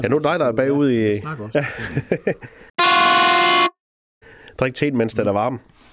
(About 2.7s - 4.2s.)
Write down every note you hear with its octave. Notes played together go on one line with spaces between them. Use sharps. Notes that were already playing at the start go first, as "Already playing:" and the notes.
F4 F#4